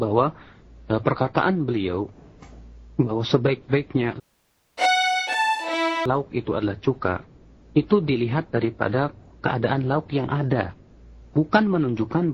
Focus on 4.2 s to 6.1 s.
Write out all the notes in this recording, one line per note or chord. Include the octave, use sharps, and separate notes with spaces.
F#5
A5
E4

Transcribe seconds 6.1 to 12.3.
lauk itu adalah cuka, itu dilihat daripada keadaan lauk yang ada. Bukan menunjukkan